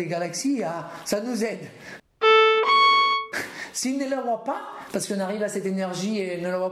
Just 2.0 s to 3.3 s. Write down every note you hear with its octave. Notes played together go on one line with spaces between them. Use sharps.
A4
C#6